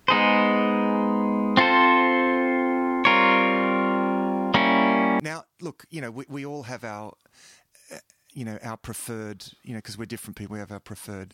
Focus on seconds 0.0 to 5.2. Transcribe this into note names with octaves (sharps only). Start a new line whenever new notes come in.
G#3 B3 D#4 G#4 C5
C4 F4 A4 C5
G3 C4 F4 A#4 C#5
G3 A#3 C#4 E4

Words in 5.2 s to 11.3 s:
Now, look, you know, we, we all have our you know, our preferred, you know, because we're different people, we have our preferred.